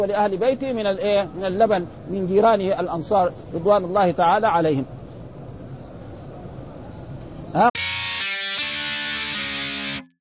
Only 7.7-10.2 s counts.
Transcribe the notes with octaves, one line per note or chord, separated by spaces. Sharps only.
A#4 C#5
G3
A3 D4
C#3 G#3